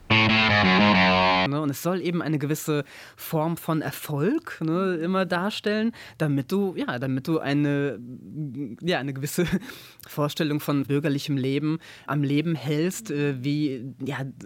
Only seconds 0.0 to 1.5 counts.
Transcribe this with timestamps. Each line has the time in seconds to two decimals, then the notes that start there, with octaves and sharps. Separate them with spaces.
0.11 A2
0.29 A2
0.50 G#2
0.63 F#2
0.79 G#2
0.93 F#2